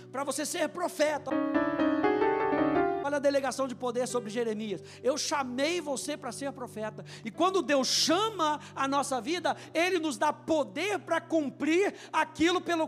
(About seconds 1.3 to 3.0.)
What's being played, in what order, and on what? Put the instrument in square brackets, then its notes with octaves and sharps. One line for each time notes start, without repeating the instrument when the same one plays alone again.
[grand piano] C#4 D#4
D4 E4
C#4 D#4
F#4 G#4
G4 A4
G4 A4
D4
C#4 D#4
F4 G4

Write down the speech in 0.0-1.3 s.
para você ser profeta.